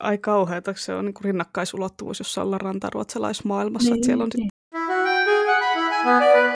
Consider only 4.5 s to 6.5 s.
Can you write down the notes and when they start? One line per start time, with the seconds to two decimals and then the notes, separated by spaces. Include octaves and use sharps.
4.74 E4
4.89 F#4
5.05 G5
5.27 G#4
5.47 F#5
5.61 B5
5.75 E4
5.91 G#5
6.05 B3
6.20 D5
6.33 B4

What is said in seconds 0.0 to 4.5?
Ai kauheata, se on niin kuin rinnakkaisulottuvuus, jossa ollaan rantaruotsalaismaailmassa, niin, että siellä on niin.